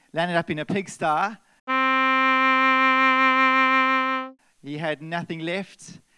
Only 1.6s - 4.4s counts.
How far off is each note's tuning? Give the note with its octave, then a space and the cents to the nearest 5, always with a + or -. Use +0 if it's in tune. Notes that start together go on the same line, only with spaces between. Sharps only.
C4 +5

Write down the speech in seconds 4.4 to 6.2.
He had nothing left,